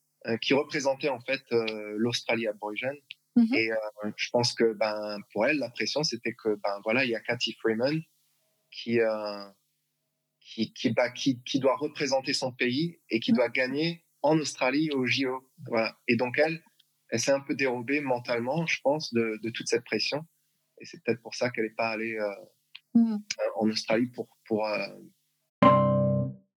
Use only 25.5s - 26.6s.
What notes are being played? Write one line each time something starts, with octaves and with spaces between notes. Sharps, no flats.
C2 G2 C4 D5 C6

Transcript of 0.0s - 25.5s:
euh, qui représentait en fait euh, l'Australie aborigène. Mm-hmm. Et euh, je pense que ben pour elle, la pression c'était que ben voilà, il y a Cathy Freeman qui qui qui, bah, qui qui doit représenter son pays et qui doit gagner en Australie au JO. Voilà. Et donc elle, elle s'est un peu dérobée mentalement, je pense, de, de toute cette pression. Et c'est peut-être pour ça qu'elle n'est pas allée mm. en Australie pour pour